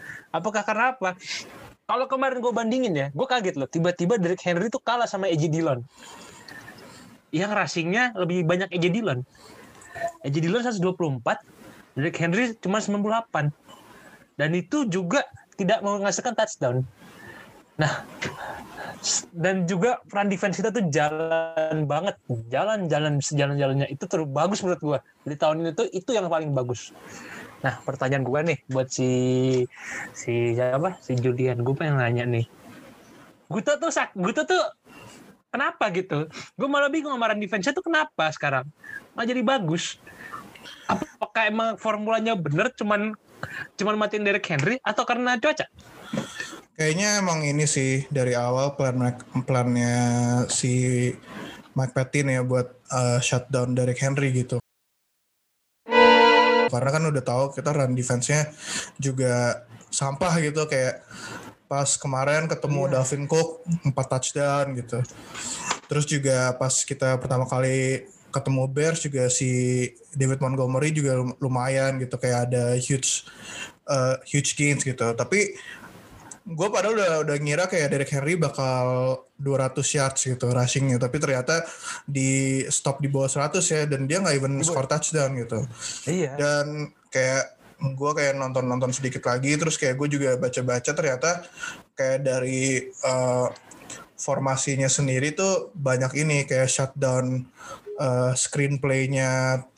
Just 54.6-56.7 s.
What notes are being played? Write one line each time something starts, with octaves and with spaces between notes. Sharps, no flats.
A#3 D4 B4 F6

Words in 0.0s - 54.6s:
Apakah karena apa? Kalau kemarin gue bandingin ya, gue kaget loh. Tiba-tiba Derrick Henry tuh kalah sama AJ Dillon. Yang rushing-nya lebih banyak AJ Dillon. AJ Dillon 124, Derrick Henry cuma 98. Dan itu juga tidak menghasilkan touchdown. Nah, dan juga peran defense kita tuh jalan banget, jalan-jalan sejalan-jalannya itu terus bagus menurut gua. Di tahun ini tuh itu yang paling bagus. Nah, pertanyaan gua nih buat si si siapa? Si Julian. Gue pengen nanya nih. Guto tuh sak, Guto tuh kenapa gitu? Gue malah bingung sama run defense tuh kenapa sekarang? Malah jadi bagus. Apakah emang formulanya bener cuman cuman matiin Derek Henry atau karena cuaca? Kayaknya emang ini sih dari awal plan plannya si Mike Pattin ya buat uh, shutdown Derek Henry gitu.